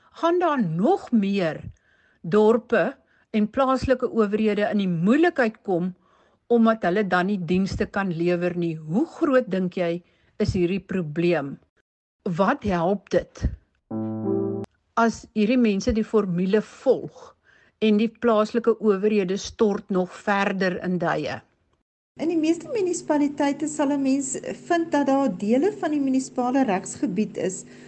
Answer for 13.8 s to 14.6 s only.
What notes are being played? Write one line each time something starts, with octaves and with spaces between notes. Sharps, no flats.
A2
G3 E4 G4